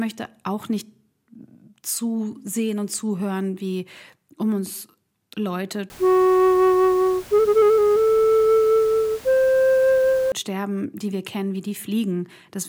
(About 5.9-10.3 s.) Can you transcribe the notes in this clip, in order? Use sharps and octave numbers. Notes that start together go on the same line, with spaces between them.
F#4
G#4
A4
G#4
A4
G#4
A4
G#4
A4
C5